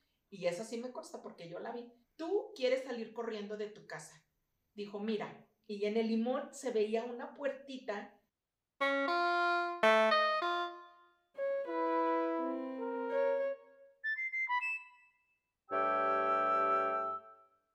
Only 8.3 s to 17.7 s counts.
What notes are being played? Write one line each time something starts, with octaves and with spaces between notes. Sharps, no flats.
C#4
F4
A3
D#5
F4
C#5
E4 B4
C4
A#4
C#5
A6
C7
C7
B5
E7
G2 A3 G4 C#5 G5 E6